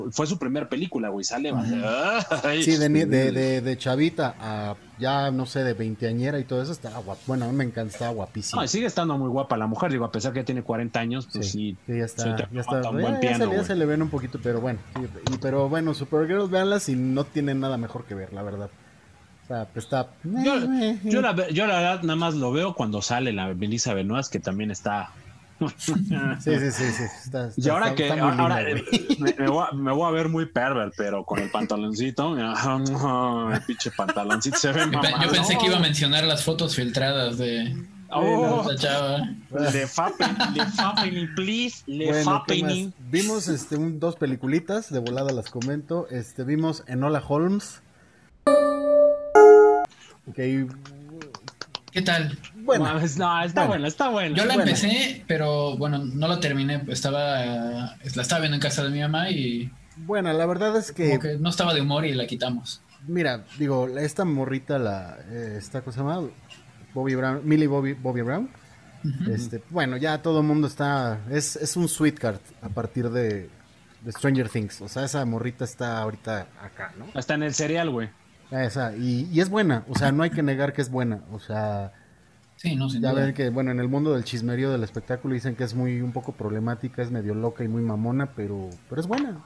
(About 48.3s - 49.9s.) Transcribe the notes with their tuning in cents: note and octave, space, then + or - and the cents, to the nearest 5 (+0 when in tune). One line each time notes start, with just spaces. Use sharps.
C#4 +0 D5 +0
D#4 +0 G#4 +25 F5 +30